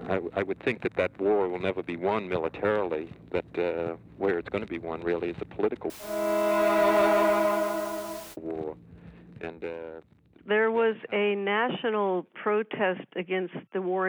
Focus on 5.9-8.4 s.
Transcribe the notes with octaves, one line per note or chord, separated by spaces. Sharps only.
G#3 E4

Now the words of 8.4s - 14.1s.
war, and uh, there was a national protest against the war